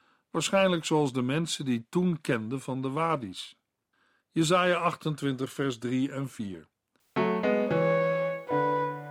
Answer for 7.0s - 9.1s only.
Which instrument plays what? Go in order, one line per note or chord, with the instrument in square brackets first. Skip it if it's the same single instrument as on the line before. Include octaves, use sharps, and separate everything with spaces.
[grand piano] F#3 A3
G#3 B3
[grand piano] E3 [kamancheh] C#5
[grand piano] D3 [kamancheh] B4